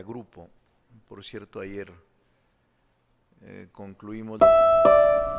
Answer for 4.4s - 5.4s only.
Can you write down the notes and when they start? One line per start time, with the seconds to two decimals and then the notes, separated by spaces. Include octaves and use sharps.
4.41 E5
4.85 D5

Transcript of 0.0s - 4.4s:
a grupo. Por cierto, ayer eh, concluimos